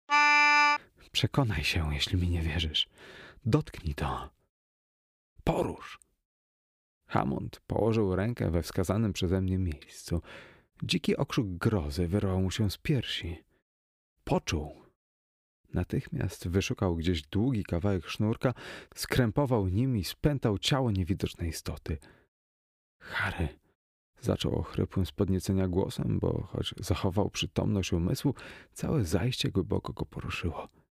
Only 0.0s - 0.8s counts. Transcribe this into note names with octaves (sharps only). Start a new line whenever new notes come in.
D4